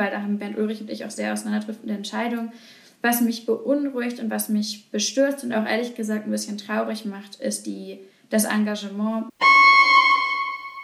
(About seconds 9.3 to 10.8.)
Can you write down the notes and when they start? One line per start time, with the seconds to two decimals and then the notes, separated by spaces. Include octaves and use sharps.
9.42 C6 C#6